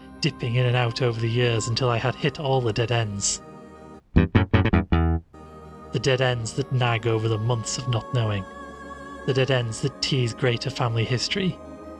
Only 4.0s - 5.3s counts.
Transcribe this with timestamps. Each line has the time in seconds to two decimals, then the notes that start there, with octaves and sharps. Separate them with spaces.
4.16 E2 G2
4.35 F#2 A2
4.53 F#2 A2
4.65 A2
4.73 E2 G2
4.92 E2